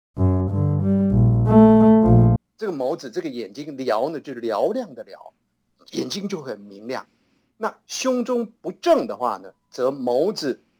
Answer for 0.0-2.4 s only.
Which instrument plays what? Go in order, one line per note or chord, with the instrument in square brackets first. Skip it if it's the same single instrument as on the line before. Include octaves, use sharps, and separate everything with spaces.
[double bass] F#2
G2 D3
G3
A#1
A3
A#1 F3